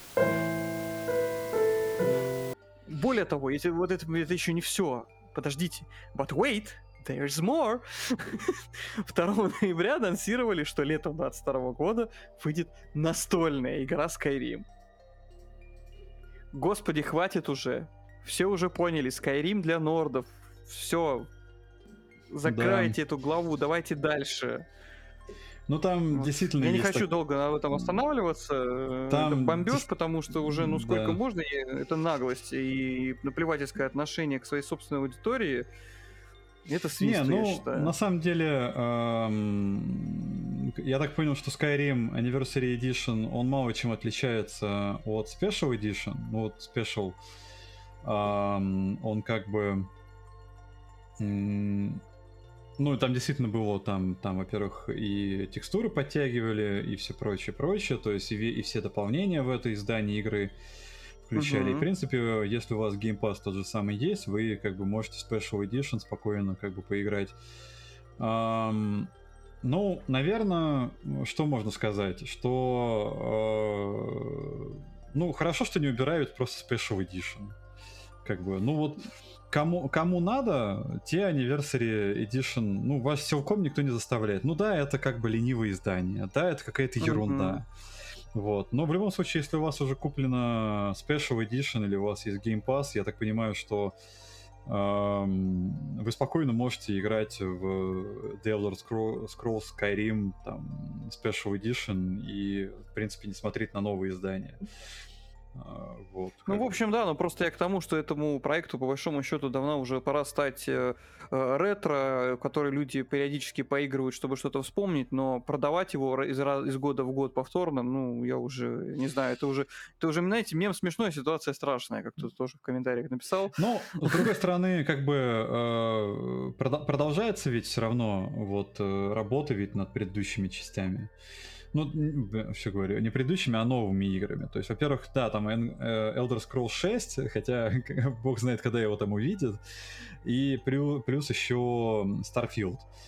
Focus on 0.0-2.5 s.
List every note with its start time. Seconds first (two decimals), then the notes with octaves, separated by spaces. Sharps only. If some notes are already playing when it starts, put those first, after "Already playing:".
0.17 A2 E3 C5
1.08 B4
1.53 A4
1.99 C3 F3 B4